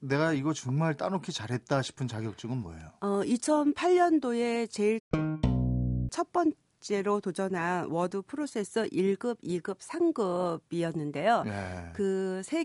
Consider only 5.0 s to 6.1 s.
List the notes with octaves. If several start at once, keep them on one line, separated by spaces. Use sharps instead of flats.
D#3
B1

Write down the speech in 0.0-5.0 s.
내가 이거 정말 따놓기 잘했다 싶은 자격증은 뭐예요? 어, 2008년도에 제일